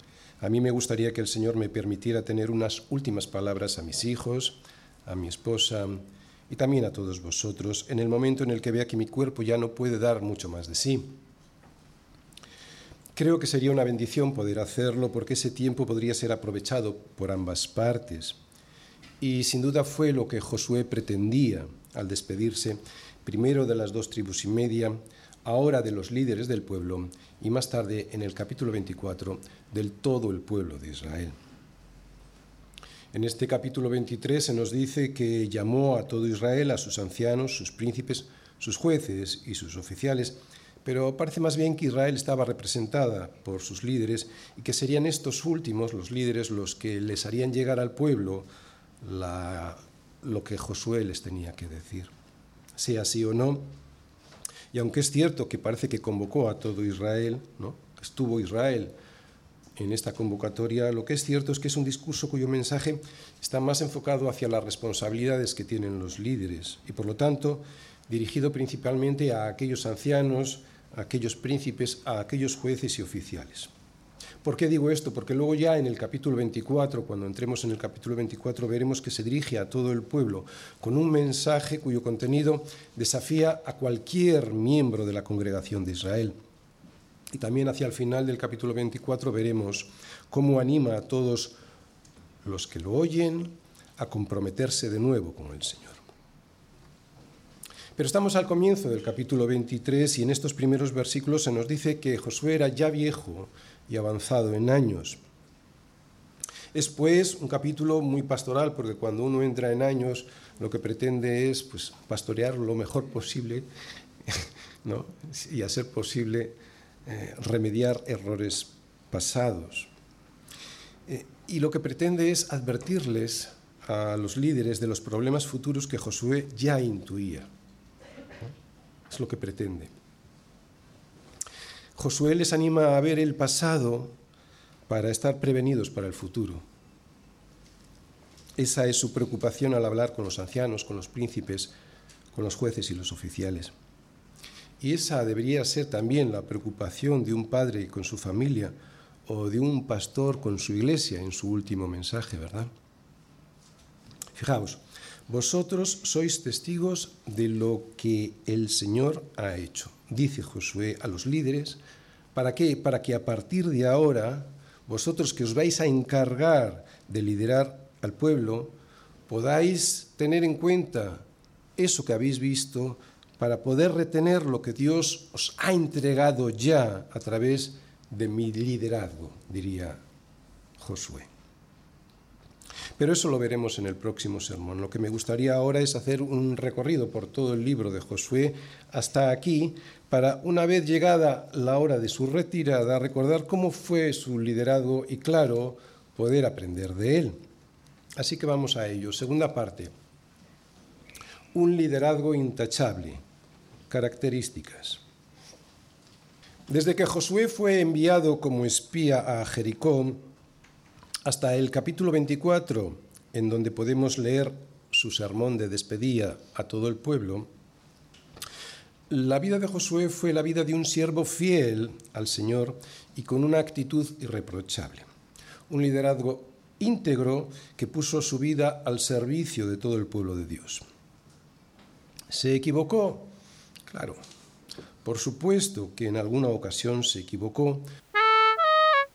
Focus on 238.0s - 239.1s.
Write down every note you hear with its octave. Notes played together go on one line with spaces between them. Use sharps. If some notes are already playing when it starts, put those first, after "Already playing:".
G#4
A4
E5
D#5
C#5